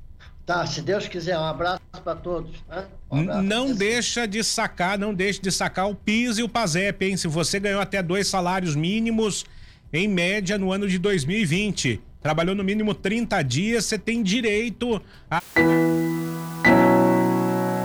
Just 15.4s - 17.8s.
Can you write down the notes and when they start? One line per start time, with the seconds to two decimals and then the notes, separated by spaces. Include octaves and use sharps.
15.56 E3 B3 E4 B6
16.65 B2 F#3 C#4 E4 B6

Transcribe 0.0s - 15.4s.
Tá, se Deus quiser, um abraço para todos. Né? Um não deixa de sacar, não deixe de sacar o PIS e o PASEP, hein? Se você ganhou até dois salários mínimos, em média, no ano de 2020, trabalhou no mínimo 30 dias, você tem direito a